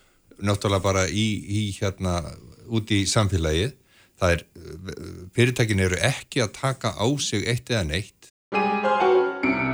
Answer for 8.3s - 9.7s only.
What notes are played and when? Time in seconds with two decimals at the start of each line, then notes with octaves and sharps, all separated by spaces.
8.52 G3 G#3 G4 G#4 D#7
8.83 G#4 C5 G#5 C6 F6
8.99 F#4 B4 F#5 G5 A5
9.14 C#4
9.43 C2 C3 C#7 D7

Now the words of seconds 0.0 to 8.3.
náttúrulega bara í, í hérna út í samfélagið. Það er, fyrirtækin eru ekki að taka á sig eitt eða neitt.